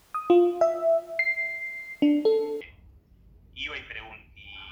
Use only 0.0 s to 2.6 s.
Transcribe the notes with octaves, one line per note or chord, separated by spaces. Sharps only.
D#6
F4
E5
C7
D4
A4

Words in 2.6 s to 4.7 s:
iba y, y,